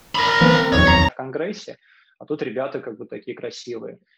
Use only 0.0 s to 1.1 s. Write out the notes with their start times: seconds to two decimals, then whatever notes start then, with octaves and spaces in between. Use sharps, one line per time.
0.15 A#4 B5
0.41 E3 A#3 B3
0.54 C4
0.73 D#1 B1 F2 C#5
0.87 A#5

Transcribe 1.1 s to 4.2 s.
в Конгрессе, а тут ребята как бы такие красивые.